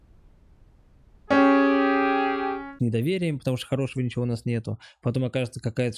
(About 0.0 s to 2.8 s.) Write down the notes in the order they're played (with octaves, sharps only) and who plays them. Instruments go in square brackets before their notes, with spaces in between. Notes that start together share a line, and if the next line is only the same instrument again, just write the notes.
[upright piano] C#4 [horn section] G4 G#4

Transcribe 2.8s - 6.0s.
недоверием, потому что хорошего ничего у нас нету. Потом окажется, какая-то